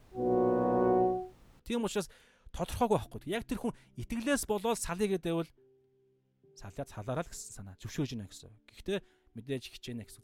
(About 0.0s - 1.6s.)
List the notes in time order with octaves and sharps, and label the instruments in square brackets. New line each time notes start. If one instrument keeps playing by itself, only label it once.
[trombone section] B1 A#2 F#3 B3 F#4